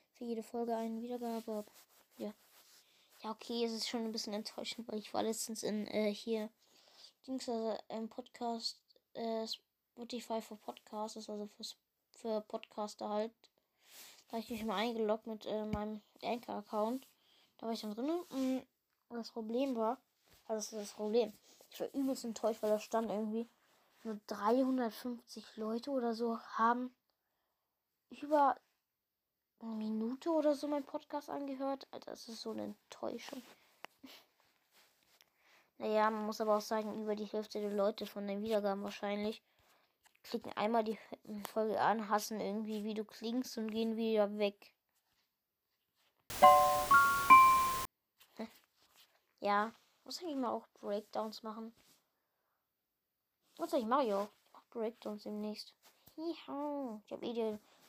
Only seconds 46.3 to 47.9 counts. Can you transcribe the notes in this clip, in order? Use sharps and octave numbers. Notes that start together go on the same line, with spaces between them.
D5 F#5 C6
C#6 F6
C6 D7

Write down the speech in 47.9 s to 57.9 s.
ja, muss ich mal auch Breakdowns machen? Was soll ich Mario? Ich mach Breakdowns demnächst. Ich habe eh den